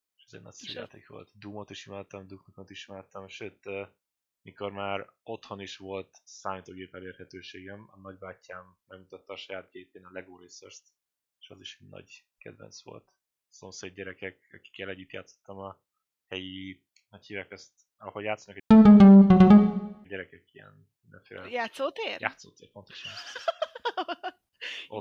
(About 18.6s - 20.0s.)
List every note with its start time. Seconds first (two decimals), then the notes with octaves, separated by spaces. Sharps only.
18.71 A3
18.85 G#3
19.00 G3
19.30 F#3
19.40 F#3
19.50 G#3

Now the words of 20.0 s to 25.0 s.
a gyerekek ilyen mindenféle... Játszótér? Játszótér, pontosan. Ott